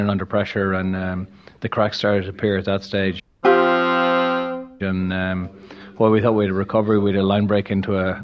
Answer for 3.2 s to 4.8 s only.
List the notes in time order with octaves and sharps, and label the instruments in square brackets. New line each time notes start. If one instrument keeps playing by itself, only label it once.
[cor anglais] F3 [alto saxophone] C4 [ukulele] F4 G4